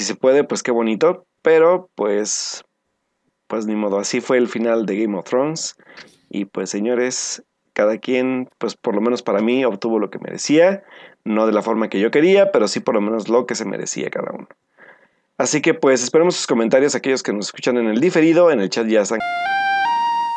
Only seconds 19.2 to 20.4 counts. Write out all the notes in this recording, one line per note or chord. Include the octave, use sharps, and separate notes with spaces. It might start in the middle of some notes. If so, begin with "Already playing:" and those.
Already playing: F5
G5
A#5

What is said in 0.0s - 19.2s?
se puede, pues qué bonito, pero pues, pues ni modo, así fue el final de Game of Thrones. Y pues señores, cada quien, pues por lo menos para mí, obtuvo lo que merecía, no de la forma que yo quería, pero sí por lo menos lo que se merecía cada uno. Así que pues esperemos sus comentarios, aquellos que nos escuchan en el diferido, en el chat ya están